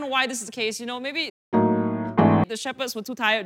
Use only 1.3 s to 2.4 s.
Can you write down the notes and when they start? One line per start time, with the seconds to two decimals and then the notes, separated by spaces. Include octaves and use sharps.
1.53 A2 F#3 A#3 D#4
2.18 G#1 G#2 E3 A3 D4